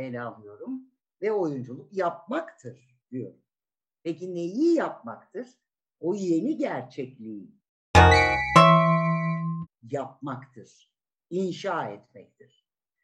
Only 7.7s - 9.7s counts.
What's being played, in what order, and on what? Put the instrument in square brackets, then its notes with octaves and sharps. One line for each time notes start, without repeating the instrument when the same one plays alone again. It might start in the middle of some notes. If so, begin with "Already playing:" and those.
[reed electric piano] C2 G#5 [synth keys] F2 A#4 [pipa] D#3 F3 F#4
[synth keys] B6 C#7 D7
[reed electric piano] E3 C6 [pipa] C#5 E5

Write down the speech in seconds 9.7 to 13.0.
yapmaktır, inşa etmektir.